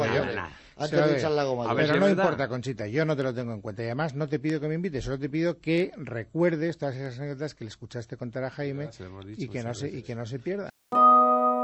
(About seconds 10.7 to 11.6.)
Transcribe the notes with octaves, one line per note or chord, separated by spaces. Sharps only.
B3 D#5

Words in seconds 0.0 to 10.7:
no, Bayona. no. Antes Se lo de doy. echar la goma. A ver, Pero si no verdad. importa, Conchita, yo no te lo tengo en cuenta. Y además no te pido que me invites, solo te pido que recuerdes todas esas anécdotas que le escuchaste contar a Jaime Ya se lo hemos dicho y que, no se, y que no se pierdan.